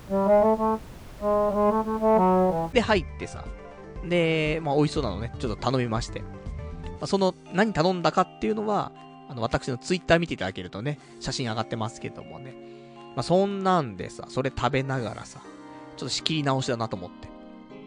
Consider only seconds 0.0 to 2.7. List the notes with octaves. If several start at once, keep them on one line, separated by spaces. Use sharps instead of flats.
G3
G#3
A3
A3
G#3
G3
G#3
A3
A3
A3
F#3
E3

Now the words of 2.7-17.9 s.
で、入ってさ、で、まあ、美味しそうなのね、ちょっと頼みまして。まあ、その、何頼んだかっていうのは、あの、私のツイッター見ていただけるとね、写真上がってますけどもね。まあ、そんなんでさ、それ食べながらさ、ちょっと仕切り直しだなと思って。